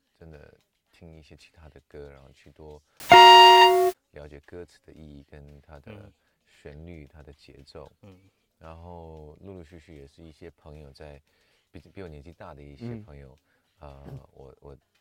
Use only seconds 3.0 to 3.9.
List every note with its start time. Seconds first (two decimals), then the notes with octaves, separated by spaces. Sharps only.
3.12 F#4 F5 A#5